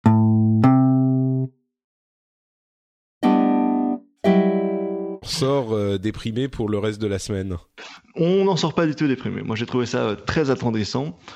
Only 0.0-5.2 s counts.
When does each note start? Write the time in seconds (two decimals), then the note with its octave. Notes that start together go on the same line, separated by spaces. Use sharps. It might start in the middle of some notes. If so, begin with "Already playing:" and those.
0.06 A2
0.64 C3
3.23 G3 A3 B3 D4 E4 D#5
4.24 F#3 G3 E4 G4 D#5 E5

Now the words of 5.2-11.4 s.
ressort euh, déprimé pour le reste de la semaine? On n'en sort pas du tout déprimé. Moi, j'ai trouvé ça euh, très attendrissant.